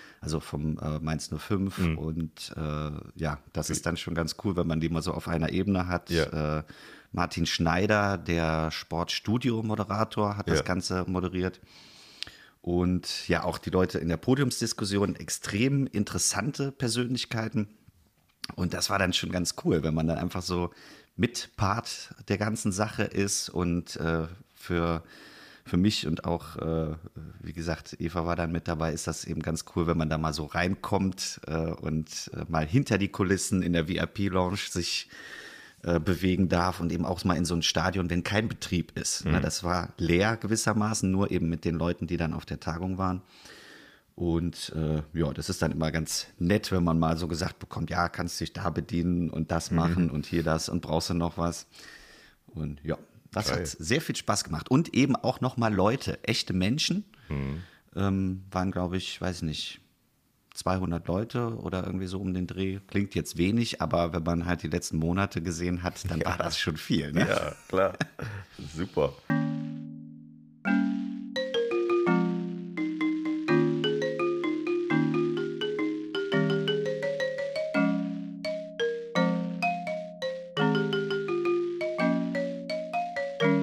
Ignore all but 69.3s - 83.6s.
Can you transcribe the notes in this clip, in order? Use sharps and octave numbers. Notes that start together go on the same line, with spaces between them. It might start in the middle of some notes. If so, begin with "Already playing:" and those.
Already playing: D#3 A#3 C#4
G3 A#3 C#4
C5
A#4
F4
F4
F3 G#3 C4
D#4
D#4
D#4
D#3 A#3 C#4 F4
G#4
C5
F4
D#4
F4
D#3 A#3 C#4 D#4
F4
G4
G#4
D#4
G4
D#3 G3 C4 G4
G4
G#4
C5
C#5
C5
C#5
D#5
F3 G#3 C#4 D#5
D#5
A#4
F3 G#3 C4 C5
F5
D#5
C5
D#3 G#3 C4 G#4
G4
G4
G4
F4
F4
D#5
F3 A#3 C#4 D#5
C#5
D#5
F5
C#5
D#3 G3 C#4 A#4